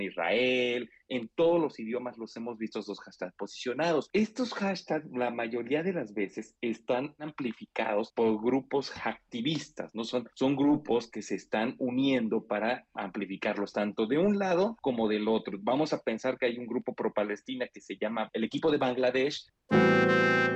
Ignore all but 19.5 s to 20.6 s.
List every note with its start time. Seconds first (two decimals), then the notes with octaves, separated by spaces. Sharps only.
19.71 A2 E3 G3 B3 C4 F#4
20.07 C4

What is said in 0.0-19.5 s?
Israel, en todos los idiomas los hemos visto esos hashtags posicionados. Estos hashtags la mayoría de las veces están amplificados por grupos activistas, ¿no? Son, son grupos que se están uniendo para amplificarlos tanto de un lado como del otro. Vamos a pensar que hay un grupo pro-Palestina que se llama el equipo de Bangladesh,